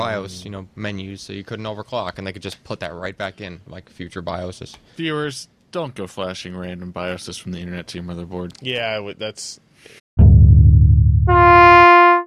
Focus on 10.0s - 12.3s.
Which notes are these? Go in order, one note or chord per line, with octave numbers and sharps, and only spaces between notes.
D1 D2 G2
F4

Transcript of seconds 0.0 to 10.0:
BIOS, you know, menus, so you couldn't overclock, and they could just put that right back in, like future BIOSes. Viewers, don't go flashing random BIOSes from the internet to your motherboard. yeah, I would- that's